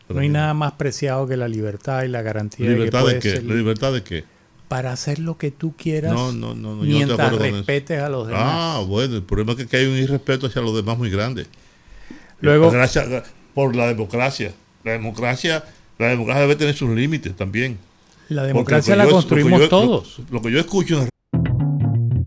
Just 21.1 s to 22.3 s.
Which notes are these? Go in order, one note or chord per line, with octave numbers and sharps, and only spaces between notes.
E1 B2 E3 C4
B1 G#2 B2
D3 B3 C#4
A2 D3 A#3 C#4
A#2
F2 B2